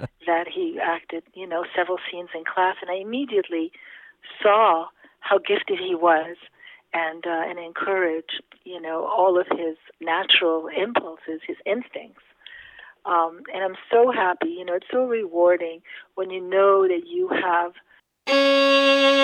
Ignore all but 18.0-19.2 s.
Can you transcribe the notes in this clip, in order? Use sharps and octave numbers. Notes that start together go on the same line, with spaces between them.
C#4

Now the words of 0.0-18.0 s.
that he acted, you know, several scenes in class, and I immediately saw how gifted he was and uh, and encourage you know all of his natural impulses, his instincts. Um, and I'm so happy. You know, it's so rewarding when you know that you have